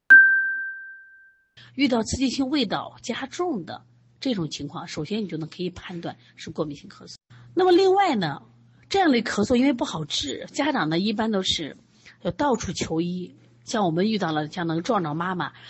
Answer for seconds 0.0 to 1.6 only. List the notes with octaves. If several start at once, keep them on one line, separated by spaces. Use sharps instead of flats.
G6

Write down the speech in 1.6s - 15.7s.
遇到刺激性味道加重的这种情况，首先你就能可以判断是过敏性咳嗽。那么另外呢？这样的咳嗽因为不好治，家长呢一般都是要到处求医。像我们遇到了像那个壮壮妈妈，